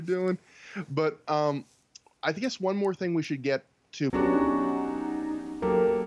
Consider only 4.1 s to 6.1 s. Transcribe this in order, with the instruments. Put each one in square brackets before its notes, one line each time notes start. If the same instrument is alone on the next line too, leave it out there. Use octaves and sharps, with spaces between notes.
[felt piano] F#3 D4 F#4 [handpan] B3 C#4 G4 [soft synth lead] A#5
[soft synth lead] D#4
[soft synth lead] F#3 [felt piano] A#3 G4 A4 [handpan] A#4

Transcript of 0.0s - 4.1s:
doing? But um, I guess one more thing we should get to